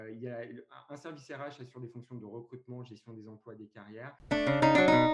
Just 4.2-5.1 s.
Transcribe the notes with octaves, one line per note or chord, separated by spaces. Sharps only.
A3 D4
C#3
C#3 D#4
F#3 D4
B2 D#4